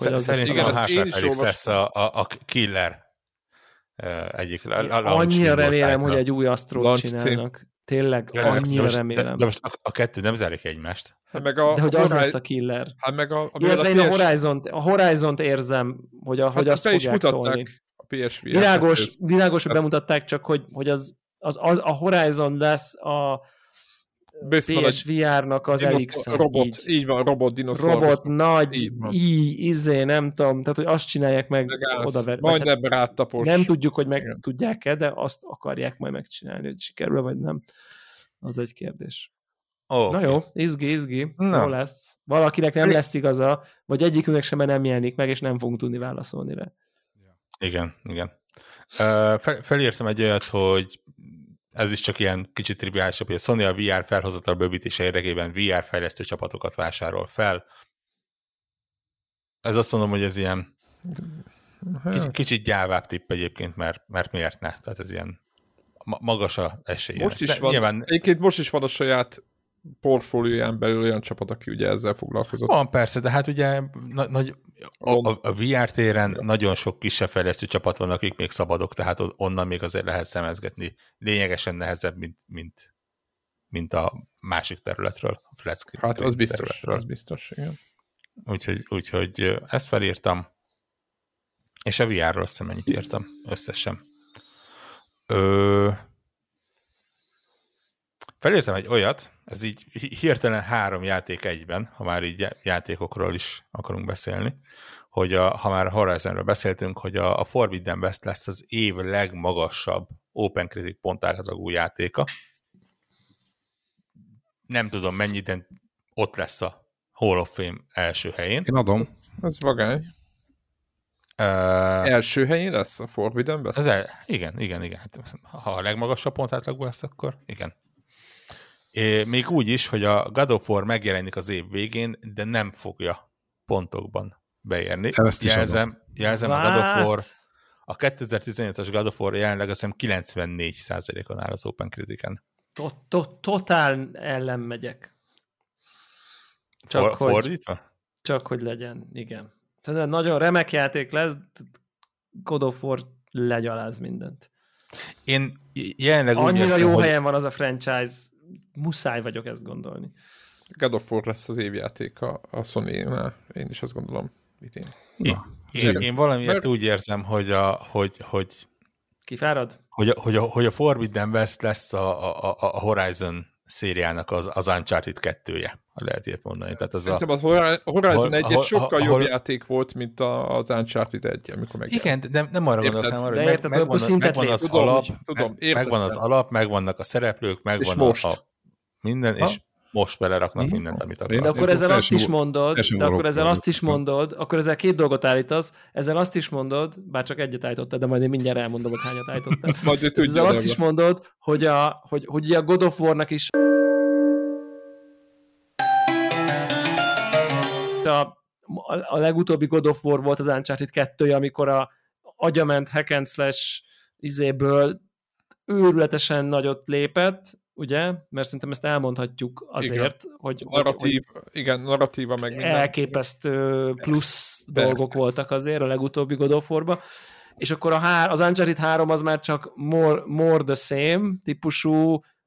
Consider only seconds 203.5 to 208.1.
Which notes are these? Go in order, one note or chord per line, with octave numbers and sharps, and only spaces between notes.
D4 A#4 C#5 G6
G5
E4
E3
D3
D4
E3
F5
A3
D#3
C#3
G4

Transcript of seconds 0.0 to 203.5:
Hogy az szerintem igen, a Half-Life lesz a, a, a killer egyik. A, a annyira remélem, hogy egy új asztrót csinálnak. Tényleg, ja, annyira most, remélem. De, de most a, a kettő nem zárik egymást. Hát meg a, de hogy a az lesz a killer. Hát meg a, a, Illetve én a Horizon-t, a Horizon-t érzem, hogy, a, hát hogy azt fogják tolni. A PSV. Világos, világos, hogy bemutatták, csak hogy, hogy az, az, az, a Horizon lesz a, PSVR-nak az elix Robot, így. így van, robot dinoszaurusz. Robot, nagy, így, izé, nem tudom, tehát hogy azt csinálják meg oda Majd hát, ebben áttapos. Nem tudjuk, hogy meg tudják-e, de azt akarják majd megcsinálni, hogy sikerül vagy nem. Az egy kérdés. Oh, Na jó, izgi, izgi, Na. jó lesz. Valakinek nem lesz igaza, vagy egyikünknek sem nem jelenik meg, és nem fogunk tudni válaszolni rá. Igen, igen. Uh, fel, felírtam egy olyat, hogy ez is csak ilyen kicsit triviálisabb, hogy a Sony a VR felhozatal bővítése érdekében VR fejlesztő csapatokat vásárol fel. Ez azt mondom, hogy ez ilyen kicsit, kicsit gyávább tipp egyébként, mert, mert miért ne? Tehát ez ilyen magas a esélye. Most is De van, nyilván... egyébként most is van a saját portfólióján belül olyan csapat, aki ugye ezzel foglalkozott. Van persze, de hát ugye na, nagy, a, a, a VR téren ja. nagyon sok kisebb fejlesztő csapat van, akik még szabadok, tehát onnan még azért lehet szemezgetni. Lényegesen nehezebb, mint, mint, mint a másik területről, a flat Hát az biztos, területről. az biztos, igen. Úgyhogy, úgyhogy ezt felírtam, és a VR-ról azt mennyit írtam összesen. Ö, felírtam egy olyat, ez így hirtelen három játék egyben, ha már így játékokról is akarunk beszélni, hogy a, ha már Horizonről beszéltünk, hogy a, a Forbidden West lesz az év legmagasabb Open Critic pontátlagú játéka. Nem tudom mennyi, de ott lesz a Hall of Fame első helyén. Én adom. Ez vagány. Uh, első helyén lesz a Forbidden West? Ez el, igen, igen, igen. Hát, ha a legmagasabb pontátlagú lesz, akkor igen. É, még úgy is, hogy a God of War megjelenik az év végén, de nem fogja pontokban beérni. Ezt jelzem, jelzem a God of War, a 2018-as God of War jelenleg azt hiszem 94%-on áll az Open Critic-en. Totál ellen megyek. Csak For, hogy, fordítva? Csak hogy legyen, igen. Tehát nagyon remek játék lesz, God of War legyaláz mindent. Én jelenleg Annyira úgy értem, jó hogy... helyen van az a franchise, muszáj vagyok ezt gondolni. God of War lesz az évjáték a, a Sony-nál, én is azt gondolom idén. Én, én, én valamiért Mert... úgy érzem, hogy a, hogy, hogy Kifárad? Hogy a, hogy a, hogy a Forbidden West lesz a, a, a Horizon szériának az, az Uncharted kettője, ha lehet ilyet mondani. Tehát az Szerintem a, a Horizon 1 egy sokkal ahol, jobb játék volt, mint a, az Uncharted 1, amikor meg. Igen, de nem, nem arra gondolok, hanem arra, hogy meg, megvan, megvan az tudom, alap, tudom, megvan az alap, megvannak a szereplők, megvan a, a minden, ha? és most beleraknak hmm. mindent, amit akarnak. De akkor ezzel azt is mondod, de akkor ezzel azt is mondod, akkor ezzel két dolgot állítasz, ezzel azt is mondod, bár csak egyet állítottad, de majd én mindjárt elmondom, hogy hányat állítottad. Ezt majd ezzel azt is mondod, hogy a, hogy, hogy a God of War-nak is